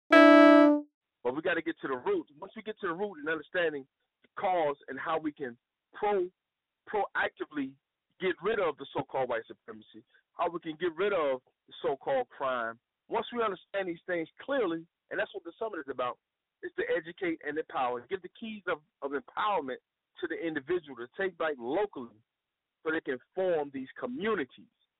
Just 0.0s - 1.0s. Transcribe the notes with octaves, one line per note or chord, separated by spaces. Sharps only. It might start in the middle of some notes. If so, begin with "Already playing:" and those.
D4 E4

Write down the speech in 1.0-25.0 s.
But we got to get to the root. Once we get to the root and understanding the cause and how we can pro proactively get rid of the so-called white supremacy, how we can get rid of the so-called crime. Once we understand these things clearly, and that's what the summit is about, is to educate and empower, give the keys of, of empowerment to the individual to take back locally so they can form these communities.